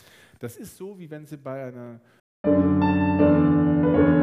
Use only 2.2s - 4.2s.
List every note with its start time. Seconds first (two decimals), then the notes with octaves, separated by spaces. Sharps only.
2.44 F#2 D3 D5
2.82 A5
3.19 E2 D3 D5
3.83 B4
3.94 E2 D3 C#5